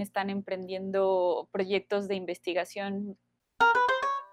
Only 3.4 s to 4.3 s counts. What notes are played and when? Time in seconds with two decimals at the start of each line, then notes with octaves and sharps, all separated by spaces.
3.60 A#4
3.75 B4
3.89 C5
4.03 C#5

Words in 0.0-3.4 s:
están emprendiendo proyectos de investigación